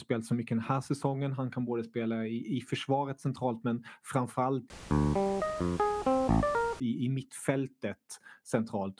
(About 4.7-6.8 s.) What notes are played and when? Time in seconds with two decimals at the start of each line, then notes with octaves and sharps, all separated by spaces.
4.91 D2
5.15 G3
5.42 D#5
5.61 F2
5.80 G#4
6.06 C4
6.29 A1
6.43 D5
6.55 A#4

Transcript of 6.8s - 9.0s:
i, i mittfältet centralt